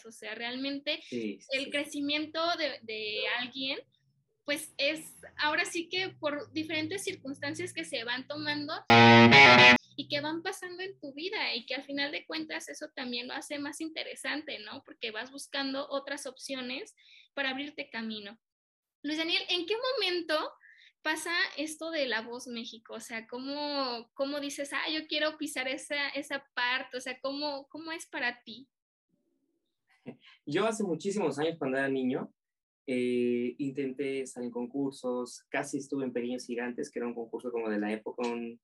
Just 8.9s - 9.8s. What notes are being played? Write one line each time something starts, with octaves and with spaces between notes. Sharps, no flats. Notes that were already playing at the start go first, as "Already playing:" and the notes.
Already playing: A#2
C#3
B2
B2